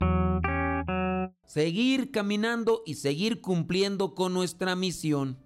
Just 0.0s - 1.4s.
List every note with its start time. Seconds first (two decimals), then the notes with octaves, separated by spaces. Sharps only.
0.01 E2 F#3
0.44 C#4 G4
0.88 F#3